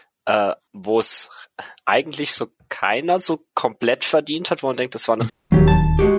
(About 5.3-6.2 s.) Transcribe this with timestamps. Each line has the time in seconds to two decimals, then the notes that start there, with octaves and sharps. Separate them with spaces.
5.52 D1 D#2 F#3 G4
5.68 A5
5.99 G#3 F#4 G4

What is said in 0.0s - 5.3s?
äh, wo es eigentlich so keiner so komplett verdient hat, wo man denkt, das war eine mhm.